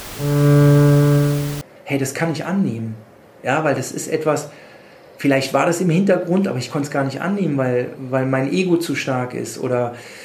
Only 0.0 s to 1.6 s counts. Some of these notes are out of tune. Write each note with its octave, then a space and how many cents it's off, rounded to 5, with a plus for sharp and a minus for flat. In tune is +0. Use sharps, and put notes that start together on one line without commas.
D3 -25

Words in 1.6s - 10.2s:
hey, das kann ich annehmen. Ja, weil das ist etwas, vielleicht war das im Hintergrund, aber ich konnte es gar nicht annehmen, weil, weil mein Ego zu stark ist oder,